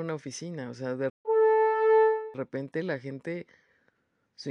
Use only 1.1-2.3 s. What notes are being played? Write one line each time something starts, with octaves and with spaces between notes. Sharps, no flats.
A4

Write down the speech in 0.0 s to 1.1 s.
una oficina. O sea, de